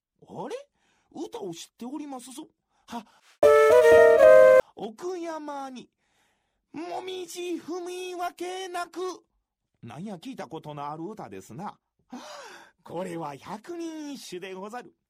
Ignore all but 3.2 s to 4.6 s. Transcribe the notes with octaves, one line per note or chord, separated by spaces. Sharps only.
A4 D5
B4 D#5
A#4
D#5
E5
C#5
C5 D#5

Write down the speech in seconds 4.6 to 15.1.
奥山に。もみじ踏み分けなく。なんや聞いたことのある歌ですな。これは百人一首でござる。